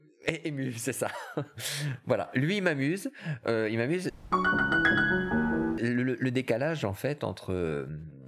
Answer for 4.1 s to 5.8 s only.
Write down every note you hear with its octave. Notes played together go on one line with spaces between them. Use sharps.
F#3 C#6
F#6
C#2
F#6
E3 F#6
G#6
C#2
F#6
F#3
D#2
E3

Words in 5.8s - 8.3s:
Le, le, décalage en fait entre